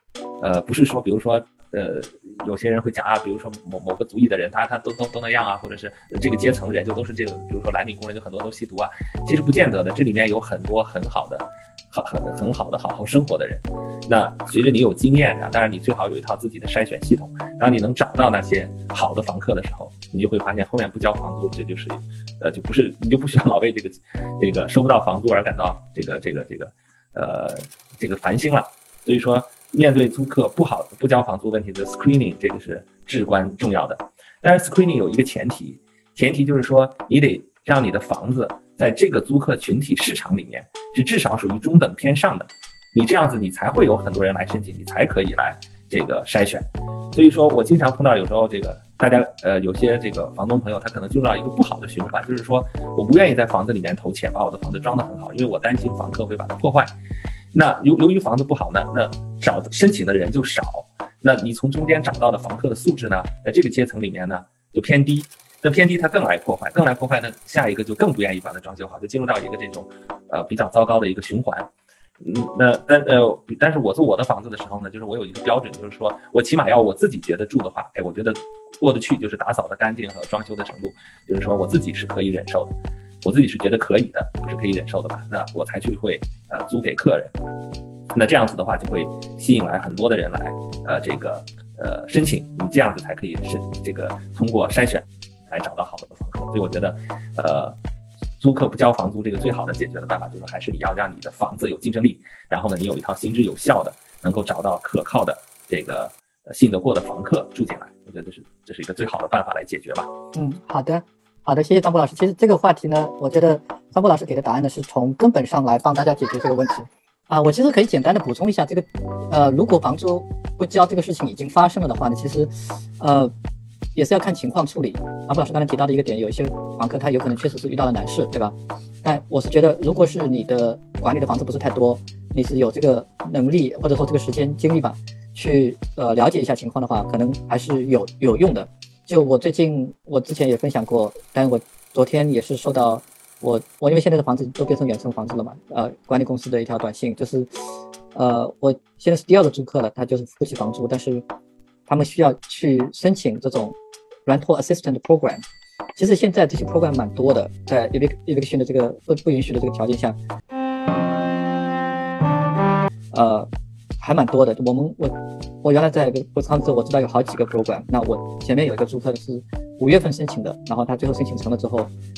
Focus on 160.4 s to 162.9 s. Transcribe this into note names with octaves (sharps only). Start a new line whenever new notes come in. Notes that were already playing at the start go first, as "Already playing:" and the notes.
C4
F3 C#4 D#5
D#3 D4
G3